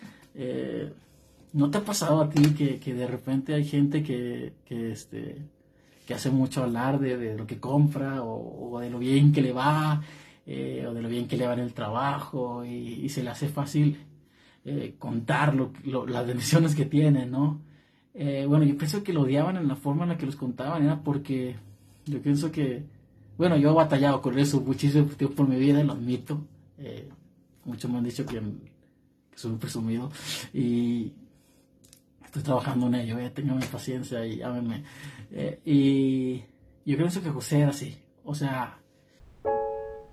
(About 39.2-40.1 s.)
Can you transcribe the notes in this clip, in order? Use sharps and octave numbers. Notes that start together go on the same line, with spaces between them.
A4 C#5 G#5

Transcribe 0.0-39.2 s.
Eh, ¿No te ha pasado a ti que, de repente hay gente que, este, que hace mucho alarde de lo que compra o, de lo bien que le va eh, o de lo bien que le va en el trabajo y, se le hace fácil eh, contar las bendiciones que tiene, ¿no? Bueno, yo pienso que lo odiaban en la forma en la que los contaban, era porque yo pienso que, bueno, yo he batallado con eso muchísimo por mi vida, lo admito. muchos me han dicho que soy presumido y estoy trabajando en ello, eh, tengan paciencia y ámenme. Eh, y yo pienso que José era así, o sea,